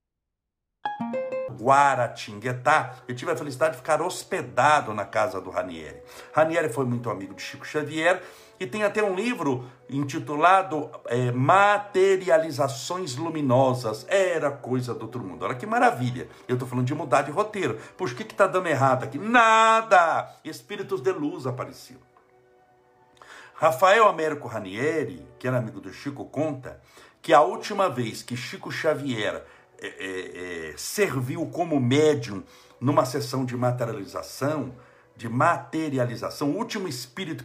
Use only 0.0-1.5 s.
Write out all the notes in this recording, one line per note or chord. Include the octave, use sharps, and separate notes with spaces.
G#5
A#3
C5
C5